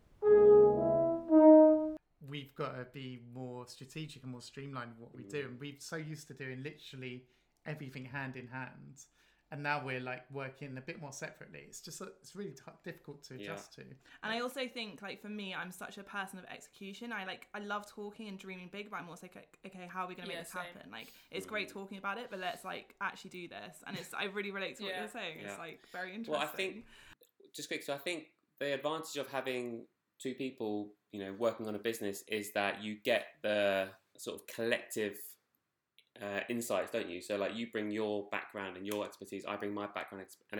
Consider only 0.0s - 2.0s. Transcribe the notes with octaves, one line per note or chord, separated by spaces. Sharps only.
D#2 C#3 G#3 B3 G#4
E4
D#4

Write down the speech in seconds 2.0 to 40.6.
we've got to be more strategic and more streamlined in what we do, mm. and we're so used to doing literally everything hand in hand. And now we're like working a bit more separately. It's just it's really t- difficult to adjust Yeah. to. And I also think, like for me, I'm such a person of execution. I like, I love talking and dreaming big, but I'm also like, okay, how are we gonna make Yeah, this same. happen? Like, it's mm. great talking about it, but let's like actually do this. And it's, I really relate to what Yeah. you're saying. It's Yeah. like very interesting. Well, I think just quick. So I think the advantage of having two people, you know, working on a business is that you get the sort of collective uh, insights, don't you? So like you bring your background and your expertise, I bring my background ex- and